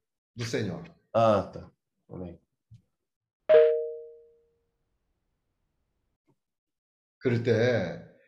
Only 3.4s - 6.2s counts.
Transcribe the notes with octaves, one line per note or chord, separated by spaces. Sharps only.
A#4 D#5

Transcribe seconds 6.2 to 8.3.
그럴 때